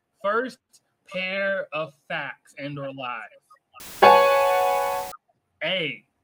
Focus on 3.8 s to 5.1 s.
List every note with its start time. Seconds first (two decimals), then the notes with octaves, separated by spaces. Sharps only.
4.02 B4 C#5 F#5 G#5 A5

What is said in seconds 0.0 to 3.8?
First pair of facts and or lies.